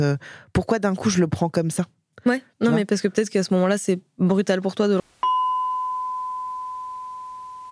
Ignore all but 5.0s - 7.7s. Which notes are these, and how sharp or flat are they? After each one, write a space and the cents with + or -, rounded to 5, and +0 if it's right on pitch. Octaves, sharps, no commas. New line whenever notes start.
B5 +40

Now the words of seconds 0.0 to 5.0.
Euh, pourquoi d'un coup je le prends comme ça? Ouais, non, mais parce que peut-être qu'à ce moment-là, c'est brutal pour toi de le